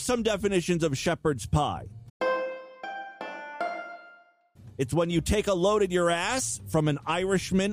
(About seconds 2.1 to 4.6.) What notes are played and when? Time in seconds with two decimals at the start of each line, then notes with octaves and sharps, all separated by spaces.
2.21 C5
2.83 G5
3.21 D4
3.61 F5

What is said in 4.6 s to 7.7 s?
It's when you take a load in your ass from an Irishman